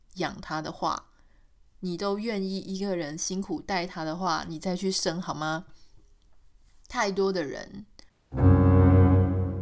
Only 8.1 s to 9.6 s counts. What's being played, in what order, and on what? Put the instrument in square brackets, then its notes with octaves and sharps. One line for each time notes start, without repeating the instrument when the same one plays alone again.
[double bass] C2 F#2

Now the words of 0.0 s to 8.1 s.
养他的话，你都愿意一个人辛苦带他的话，你再去生好吗？太多的人，